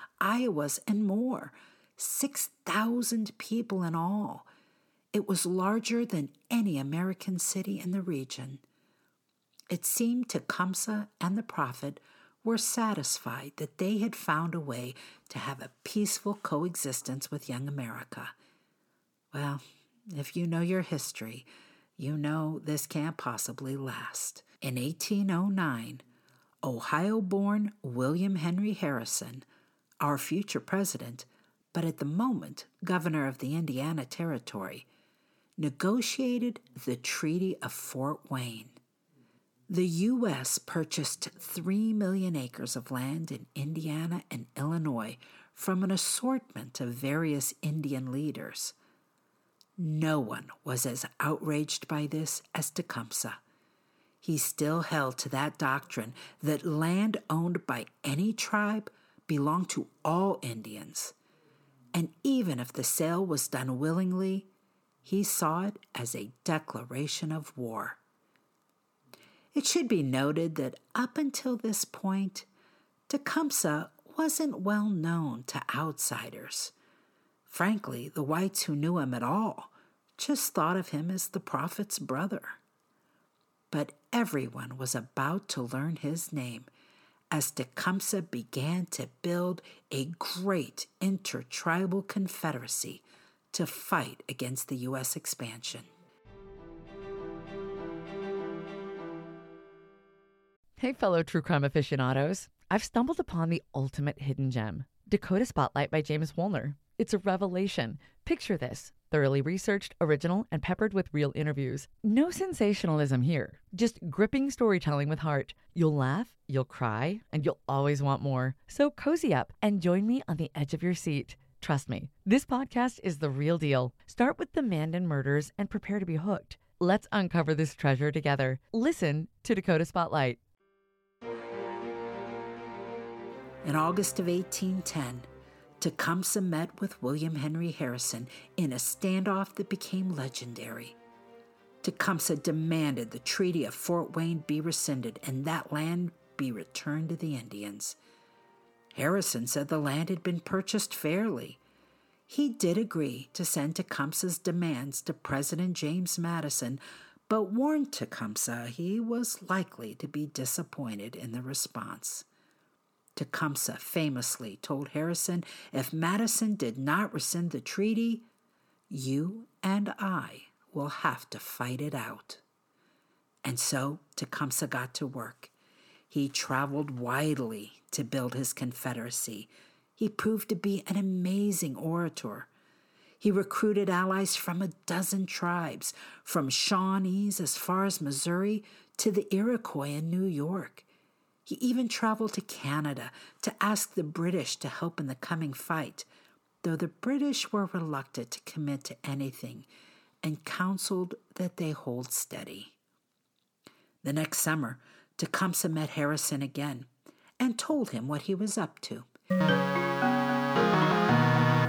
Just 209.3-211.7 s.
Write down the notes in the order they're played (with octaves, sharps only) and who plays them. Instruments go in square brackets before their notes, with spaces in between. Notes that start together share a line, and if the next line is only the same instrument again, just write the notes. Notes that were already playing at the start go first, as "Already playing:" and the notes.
Already playing: [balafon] F#3
[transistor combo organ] D#3
[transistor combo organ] C#3 [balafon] B4
[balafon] F4
B3
B3
[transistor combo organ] F3 G#3 [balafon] A#4
[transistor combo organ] D#3 F#3
[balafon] D#4
[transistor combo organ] F3 G#3
[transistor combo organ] B2 D#3 [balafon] A#3
[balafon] A#3